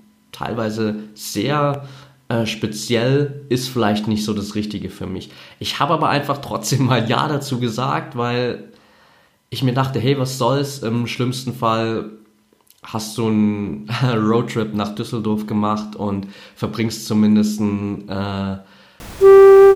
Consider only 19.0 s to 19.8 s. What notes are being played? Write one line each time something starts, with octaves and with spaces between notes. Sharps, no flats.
G4